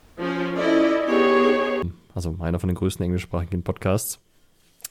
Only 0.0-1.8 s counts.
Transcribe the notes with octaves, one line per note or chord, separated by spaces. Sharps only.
F3 C#4 C5
C#4 E4 A4 D5 D#5
B3 D#4 G4 G#4 C#5